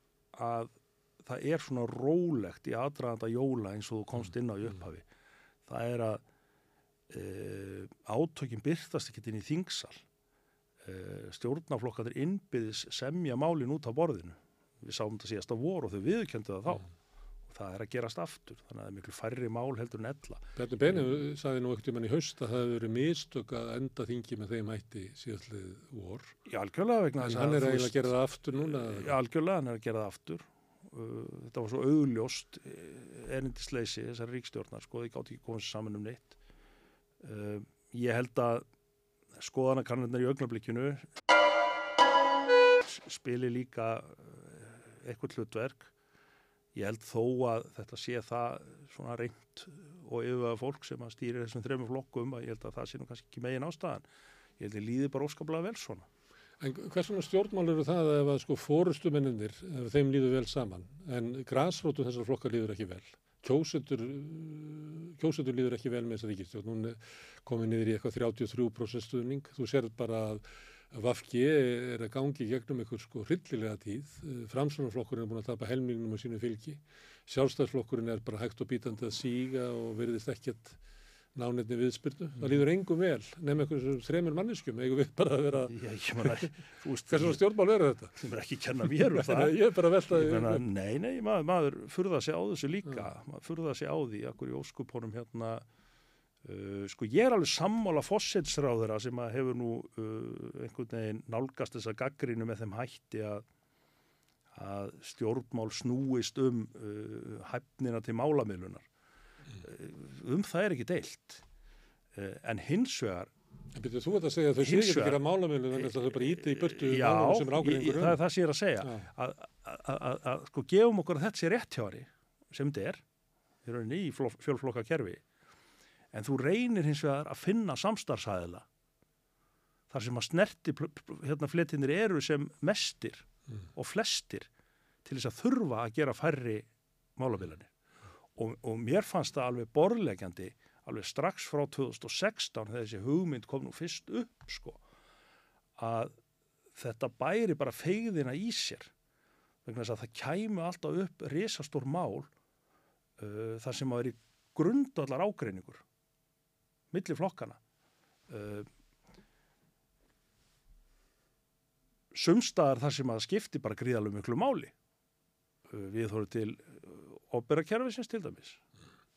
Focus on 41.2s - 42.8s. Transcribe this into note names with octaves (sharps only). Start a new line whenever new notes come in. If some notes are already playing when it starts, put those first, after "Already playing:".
D5 F5 B5
C#4 B5
B4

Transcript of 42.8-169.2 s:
spili líka uh, eitthvað hlutverk ég held þó að þetta sé það svona reynd og yfirvæða fólk sem að stýri þessum þrejum flokkum að ég held að það sé nú kannski ekki megin ástæðan. Ég held að líði bara óskaplega vel svona. En hvers svona stjórnmál eru það ef að sko fórustumenninir, þeim líður vel saman? En græsrótu þessar flokkar líður ekki vel kjósutur kjósutur líður ekki vel með þessa ríkistjórn hún komið niður í eitthvað 33% stuðning, þú sér bara að Vafki er að gangi gegnum einhver sko hryllilega tíð. Framsunarflokkurinn er búin að tapa helmingnum á sínu fylgi. Sjálfstæðsflokkurinn er bara hægt og bítandi að síga og verðist ekkert nánetni viðspyrnu. Mm. Það líður engum vel nefnum einhvern þreymur manneskjum eigum við bara að vera hversu stjórnmál er þetta? Það er ekki að kenna mér um það. Ég er bara að velta því. Nei, nei, maður, maður furða sig á þessu líka. Ja. Maður furða sig á því, akkur í óskupunum hérna Uh, sko ég er alveg sammála fósetsráðura sem að hefur nú uh, einhvern veginn nálgast þessa gaggrinu með þeim hætti að, að stjórnmál snúist um uh, hæfnina til málamiðlunar mm. Um það er ekki deilt. En hins vegar En byrjuð þú að segja að þau séu ekki að gera málamiðlun þannig að þau bara íti í burtu já, sem er ákveðingur um? Já, það er það sem ég er að segja. Að, að, að sko gefum okkur að þetta sé rétt hjá henni sem þetta er, við erum í fjölflokka kerfi en þú reynir hins vegar að finna samstarfsæðila þar sem að snerti hérna fletinir eru sem mestir mm. og flestir til þess að þurfa að gera færri málabilanir og, og mér fannst það alveg borðlegjandi alveg strax frá 2016 þegar þessi hugmynd kom nú fyrst upp sko að þetta bæri bara feyðina í sér. Vegna þess að það kæmu alltaf upp risastór mál uh, þar sem að veri grundallar ágreiningur millir flokkana uh, sumstaðar þar sem að skipti bara gríðalum miklu máli. Uh, við þóru til operakerfisins til dæmis.